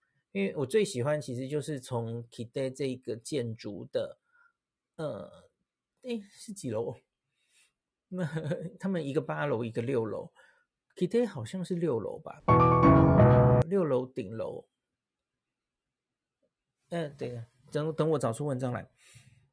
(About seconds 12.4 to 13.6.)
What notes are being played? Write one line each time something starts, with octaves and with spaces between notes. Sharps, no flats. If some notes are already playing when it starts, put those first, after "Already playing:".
E2 B2 C#6
D6
C#6
F#1 E2 C#3 E3 C#6
C#2 B2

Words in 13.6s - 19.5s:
六楼顶楼。嗯、呃，对，等等我找出文章来。